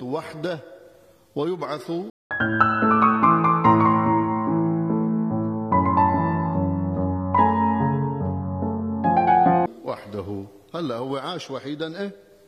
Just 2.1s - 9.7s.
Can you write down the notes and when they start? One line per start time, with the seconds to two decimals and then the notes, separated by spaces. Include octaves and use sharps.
2.31 G#6
2.40 A2 F6 G6
2.60 E6 F#6
2.82 A3
2.91 D6
3.02 C#6 D#6
3.22 E3 C6 D6
3.44 C6 D6
3.64 A2 A#5 C6
3.80 C#6
3.85 A#5 C6
4.06 A2
4.47 E3
4.90 A3
5.30 A2
5.72 F#2 B5
5.85 C6
5.97 A5 B5
6.14 E3
6.55 F#2
6.96 F#2
7.34 B5
7.38 A3 G#5 A#5
7.80 C#3
8.21 F#2
8.62 A3
9.04 F3 G#5
9.17 G5
9.27 F#5 G#5
9.46 F3